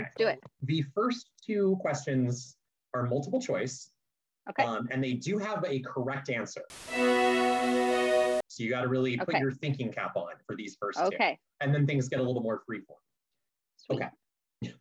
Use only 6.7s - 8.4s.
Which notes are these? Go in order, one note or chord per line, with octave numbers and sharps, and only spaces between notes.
B3 F#4 E5
B3 F#4
D#5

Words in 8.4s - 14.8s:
So you got to really put Okay. your thinking cap on for these first two. Okay. And then things get a little more freeform. Sweet. Okay.